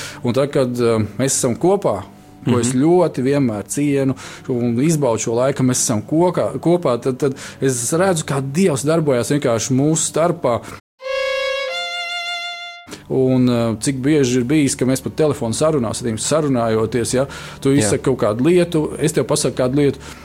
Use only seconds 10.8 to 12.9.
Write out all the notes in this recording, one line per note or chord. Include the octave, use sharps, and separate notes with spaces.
C5 C#5
F5